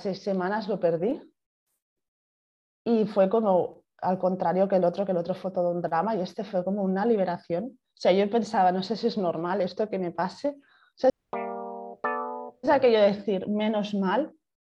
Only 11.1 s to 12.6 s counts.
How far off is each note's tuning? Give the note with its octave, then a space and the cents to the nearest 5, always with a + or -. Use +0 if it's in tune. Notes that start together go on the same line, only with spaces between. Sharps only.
G3 +10 A#3 +10 E5 +35
B3 +0 A4 -15 D5 -10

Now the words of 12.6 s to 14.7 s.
es aquello de decir, menos mal,